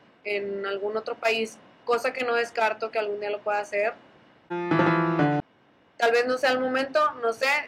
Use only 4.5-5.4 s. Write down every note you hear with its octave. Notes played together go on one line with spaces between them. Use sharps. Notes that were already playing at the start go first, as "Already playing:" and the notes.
Already playing: F3
E3
F3
E3
D3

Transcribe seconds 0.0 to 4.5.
en algún otro país, cosa que no descarto que algún día lo pueda hacer.